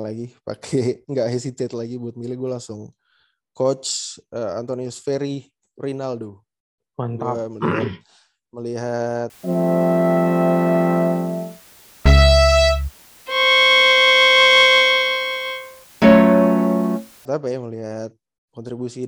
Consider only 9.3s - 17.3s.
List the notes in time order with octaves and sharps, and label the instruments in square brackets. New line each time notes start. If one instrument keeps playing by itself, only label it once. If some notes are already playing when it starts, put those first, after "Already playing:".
[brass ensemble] F3 G3 A3 C4 E5
[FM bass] C#2 [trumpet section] E5
[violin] C5 C#6
[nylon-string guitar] F#3 A3 C#4 F4 B4 C#5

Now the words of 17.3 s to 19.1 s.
apa ya melihat kontribusi